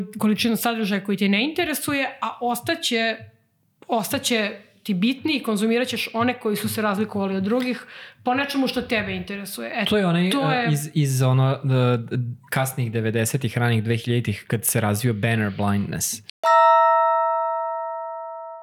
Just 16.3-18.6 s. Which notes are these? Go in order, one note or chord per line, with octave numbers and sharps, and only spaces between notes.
E5 A#5 E6 A#6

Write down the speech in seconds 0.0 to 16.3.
količinu sadržaja koji te ne interesuje, a ostaće, ostaće ti bitni i konzumirat ćeš one koji su se razlikovali od drugih po nečemu što tebe interesuje. Eto, To je onaj to je- iz, iz ono kasnih 90-ih, ranih 2000-ih kad se razvio banner blindness.